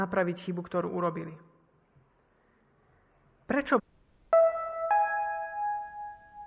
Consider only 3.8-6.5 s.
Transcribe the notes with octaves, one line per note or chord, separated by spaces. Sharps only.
E5
G#5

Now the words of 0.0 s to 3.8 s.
napraviť chybu, ktorú urobili. Prečo